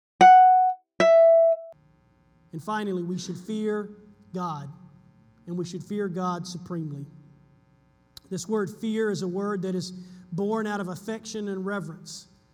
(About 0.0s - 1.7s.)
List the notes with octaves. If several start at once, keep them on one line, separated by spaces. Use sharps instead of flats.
F#5
E5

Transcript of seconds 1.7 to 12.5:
And finally, we should fear God, and we should fear God supremely. This word fear is a word that is born out of affection and reverence.